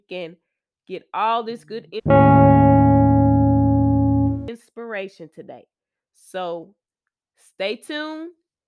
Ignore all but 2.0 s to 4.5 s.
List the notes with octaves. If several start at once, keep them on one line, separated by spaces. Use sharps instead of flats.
D#2 A2 C#4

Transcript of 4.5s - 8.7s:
inspiration today. So, stay tuned